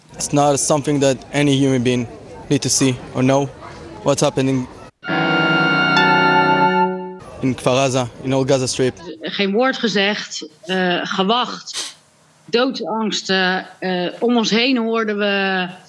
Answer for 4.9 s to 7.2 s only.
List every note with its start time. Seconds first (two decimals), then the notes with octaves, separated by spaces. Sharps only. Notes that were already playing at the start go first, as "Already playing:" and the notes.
5.09 F#2 D#3 E3 F#5 F6
5.97 F#3 A5